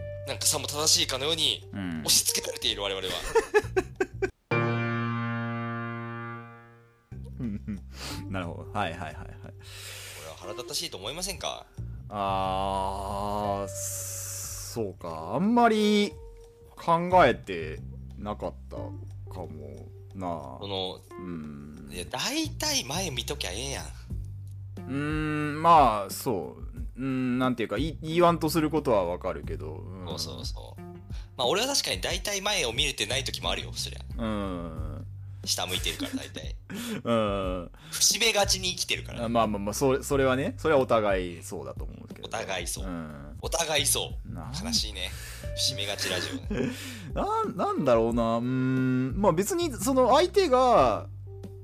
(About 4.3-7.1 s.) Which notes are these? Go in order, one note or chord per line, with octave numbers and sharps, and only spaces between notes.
A#2 D7